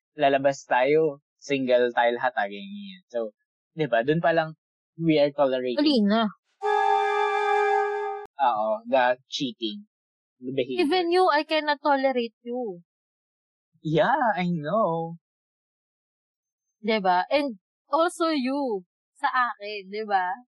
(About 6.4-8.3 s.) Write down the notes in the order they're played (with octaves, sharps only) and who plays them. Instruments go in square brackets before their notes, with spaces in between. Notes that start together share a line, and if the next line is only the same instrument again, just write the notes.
[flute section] G#4 G5 A5 D6